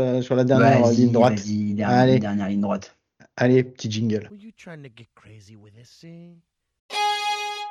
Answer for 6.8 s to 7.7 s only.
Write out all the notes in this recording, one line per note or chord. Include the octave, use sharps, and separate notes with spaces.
G#4 G#5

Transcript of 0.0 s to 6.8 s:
euh, sur la dernière Vas-y, ligne droite? dernière, Allez. dernière ligne droite. Allez, petit jingle. Were you trying to get crazy with this scene?